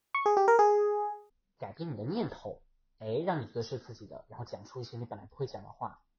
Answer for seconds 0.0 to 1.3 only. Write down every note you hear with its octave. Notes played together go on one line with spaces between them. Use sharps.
C#6
G#4
G4
A#4
G#4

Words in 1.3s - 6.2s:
改变你的念头，哎，让你觉得是自己的，然后讲出一些你本来不会讲的话。